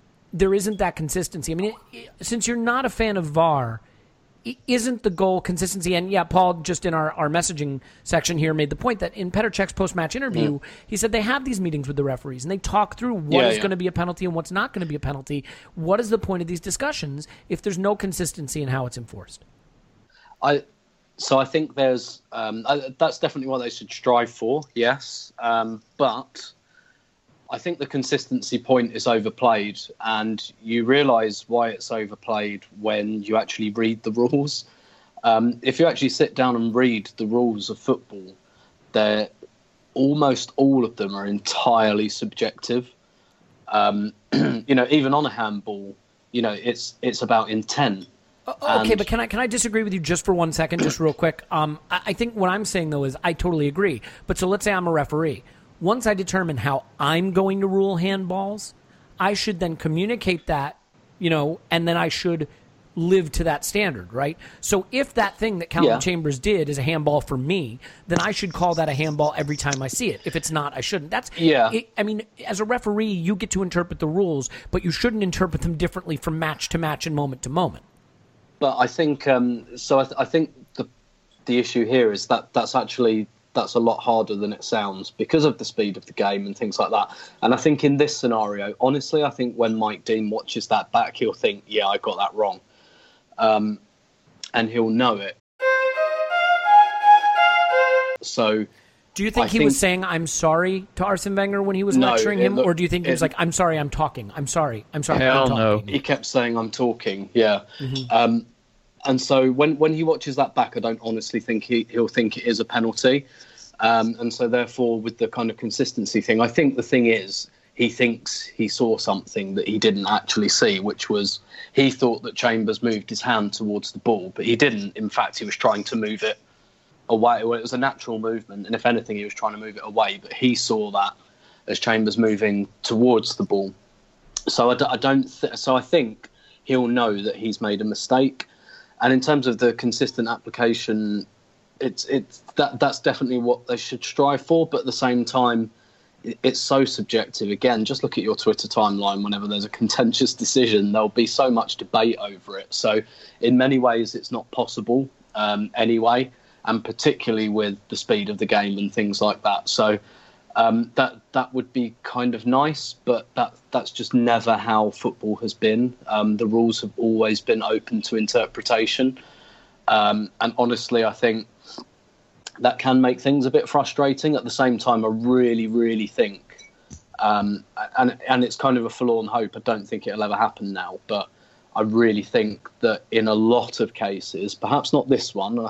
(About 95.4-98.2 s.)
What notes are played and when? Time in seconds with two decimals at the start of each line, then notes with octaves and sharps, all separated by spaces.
95.61 C5
95.96 D#5
96.31 F5
96.66 G#5
97.02 G#5
97.37 F5
97.72 C5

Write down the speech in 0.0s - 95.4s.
there isn't that consistency. I mean, it, it- since you're not a fan of VAR, isn't the goal consistency? And yeah, Paul just in our, our messaging section here made the point that in Petr Cech's post match interview, he said they have these meetings with the referees and they talk through what is Yeah, yeah. going to be a penalty and what's not going to be a penalty. What is the point of these discussions if there's no consistency in how it's enforced? I so I think there's um, I, that's definitely what they should strive for. Yes, um, but I think the consistency point is overplayed, and you realise why it's overplayed when you actually read the rules. Um, if you actually sit down and read the rules of football, they're almost all of them are entirely subjective. Um, you know, even on a handball, you know, it's it's about intent. Okay, And- but can I can I disagree with you just for one second, just real quick? Um, I, I think what I'm saying though is I totally agree. But so let's say I'm a referee. Once I determine how I'm going to rule handballs, I should then communicate that, you know, and then I should live to that standard, right? So if that thing that Callum Yeah. Chambers did is a handball for me, then I should call that a handball every time I see it. If it's not, I shouldn't. That's Yeah. it- I mean, as a referee, you get to interpret the rules, but you shouldn't interpret them differently from match to match and moment to moment. But I think um, so. I, th- I think the the issue here is that that's actually that's a lot harder than it sounds because of the speed of the game and things like that. And I think in this scenario, honestly, I think when Mike Dean watches that back, he'll think, "Yeah, I got that wrong," um, and he'll know it.